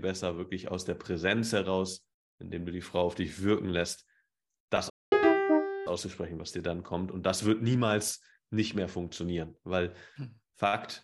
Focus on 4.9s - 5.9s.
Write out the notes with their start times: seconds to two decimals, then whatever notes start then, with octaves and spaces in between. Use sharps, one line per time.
5.12 G#4
5.23 E4 G4
5.49 D#4